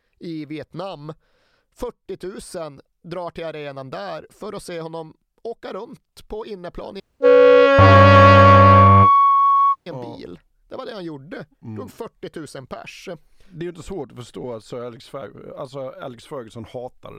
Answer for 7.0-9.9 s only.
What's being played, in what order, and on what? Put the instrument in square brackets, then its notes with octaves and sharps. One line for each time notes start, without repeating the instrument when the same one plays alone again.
[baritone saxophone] C#4 [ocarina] B4
[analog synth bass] G2 [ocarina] C#6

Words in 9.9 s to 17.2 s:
en ja. bil. Det var det han gjorde. Mm. Drog 40 000 pers. Det är ju inte svårt att förstå att Sir Alex, Fer alltså Alex Ferguson hatade